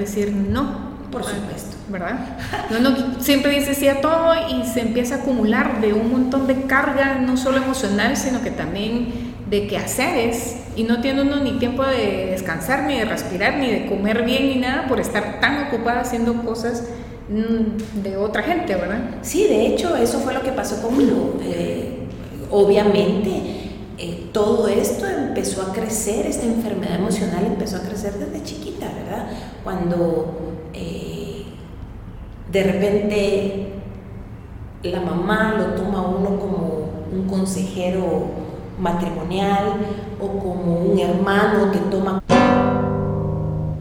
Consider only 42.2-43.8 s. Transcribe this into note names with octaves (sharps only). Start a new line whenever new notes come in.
D#2 G#2 G3 B3 D4 G4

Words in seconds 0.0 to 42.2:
decir no. Por supuesto. ¿Verdad? Uno siempre dice sí a todo y se empieza a acumular de un montón de carga, no solo emocional, sino que también de quehaceres. Y no tiene uno ni tiempo de descansar, ni de respirar, ni de comer bien, ni nada, por estar tan ocupada haciendo cosas mm, de otra gente, ¿verdad? Sí, de hecho, eso fue lo que pasó conmigo. Eh, obviamente eh, todo esto empezó a crecer, esta enfermedad emocional empezó a crecer desde chiquita, ¿verdad? Cuando de repente la mamá lo toma uno como un consejero matrimonial o como un hermano que toma